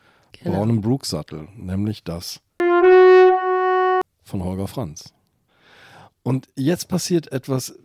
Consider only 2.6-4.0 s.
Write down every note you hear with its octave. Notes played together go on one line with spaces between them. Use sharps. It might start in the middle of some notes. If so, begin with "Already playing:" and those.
Already playing: F4
F#4
F#4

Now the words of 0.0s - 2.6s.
Genau. Braunem Brooks-Sattel, nämlich das